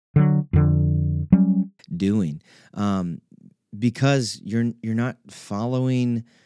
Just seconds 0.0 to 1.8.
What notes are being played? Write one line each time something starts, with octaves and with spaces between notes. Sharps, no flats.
D3 F#3
F2 D3
F#3 G3 C#4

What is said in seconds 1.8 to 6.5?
doing, um, because you're you're not following